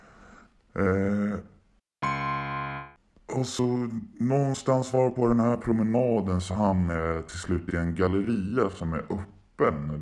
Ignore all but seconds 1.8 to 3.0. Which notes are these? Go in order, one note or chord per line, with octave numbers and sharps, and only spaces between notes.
C#2 C6 C#7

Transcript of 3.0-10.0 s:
och så någonstans var på den här promenaden så hamnade jag till slut i en galleria som är öppen.